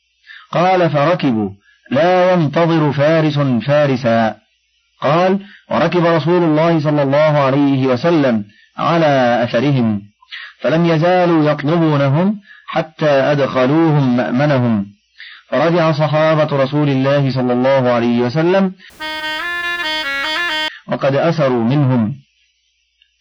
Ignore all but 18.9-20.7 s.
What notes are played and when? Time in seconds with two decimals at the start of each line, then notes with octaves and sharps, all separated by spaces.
19.01 D#4
19.21 D#4
19.42 F4
19.62 F4
19.78 F4
19.83 D#4
20.04 C#4
20.24 D#4
20.37 F4
20.50 D#4